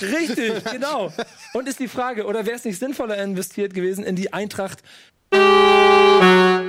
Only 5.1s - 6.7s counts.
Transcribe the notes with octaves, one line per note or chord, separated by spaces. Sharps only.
G#3 G4
F#3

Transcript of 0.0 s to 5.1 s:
Richtig, genau. Und ist die Frage, oder wäre es nicht sinnvoller investiert gewesen in die Eintracht?